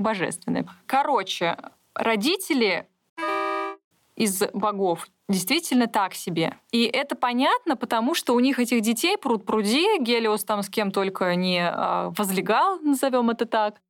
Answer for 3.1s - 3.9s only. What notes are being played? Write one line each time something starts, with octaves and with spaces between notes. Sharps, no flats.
E4 G4 D#5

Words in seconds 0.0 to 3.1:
божественная. Короче, родители